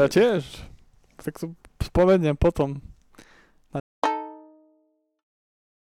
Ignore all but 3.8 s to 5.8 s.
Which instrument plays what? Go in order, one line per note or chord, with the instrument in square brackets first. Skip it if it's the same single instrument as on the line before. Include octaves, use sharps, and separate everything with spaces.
[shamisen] D#4 A4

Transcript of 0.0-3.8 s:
ja tiež. Tak to spomeniem potom. Na